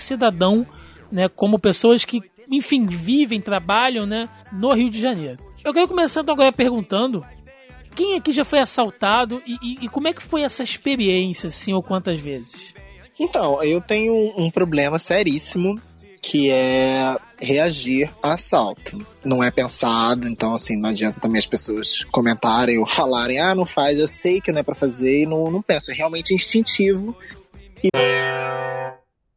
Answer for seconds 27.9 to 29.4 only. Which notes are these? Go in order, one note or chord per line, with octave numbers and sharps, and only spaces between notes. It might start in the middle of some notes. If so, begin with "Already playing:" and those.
C3 B3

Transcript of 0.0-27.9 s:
cidadão, né, como pessoas que, enfim, vivem, trabalham, né, no Rio de Janeiro. Eu quero começar então agora perguntando quem aqui já foi assaltado e, e, e como é que foi essa experiência, assim, ou quantas vezes? Então, eu tenho um problema seríssimo que é reagir a assalto. Não é pensado, então assim, não adianta também as pessoas comentarem ou falarem, ah, não faz, eu sei que não é para fazer e não, não penso. É realmente instintivo. E